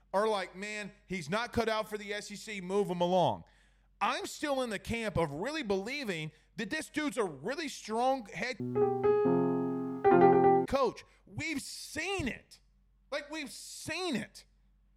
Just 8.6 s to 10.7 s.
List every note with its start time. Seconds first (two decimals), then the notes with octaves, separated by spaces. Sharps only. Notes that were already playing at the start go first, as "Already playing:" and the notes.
Already playing: B2
8.75 G#4
8.81 G4
9.04 G#4
9.25 C3 F3
10.04 G4
10.10 C3 F3 F4
10.21 G4
10.33 G4
10.44 G4